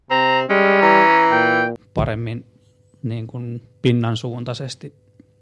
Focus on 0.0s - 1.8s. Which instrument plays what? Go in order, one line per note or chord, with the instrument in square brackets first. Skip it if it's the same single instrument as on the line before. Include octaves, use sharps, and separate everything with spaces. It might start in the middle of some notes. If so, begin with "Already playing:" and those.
[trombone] C3 [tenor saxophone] C4 [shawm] A#5
[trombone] G3 [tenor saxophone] G#3 [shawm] C#4
[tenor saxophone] E3 [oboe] A#5
[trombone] A#2 [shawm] G5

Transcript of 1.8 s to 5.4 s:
paremmin niin kuin pinnan suuntaisesti